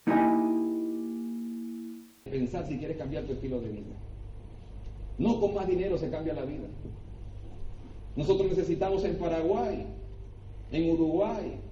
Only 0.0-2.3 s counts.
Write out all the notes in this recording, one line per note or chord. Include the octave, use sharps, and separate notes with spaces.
A#3 D#4 E4 G4 D#5 G#5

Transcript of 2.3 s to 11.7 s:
pensar si quieres cambiar tu estilo de vida. No con más dinero se cambia la vida. Nosotros necesitamos en Paraguay, en Uruguay,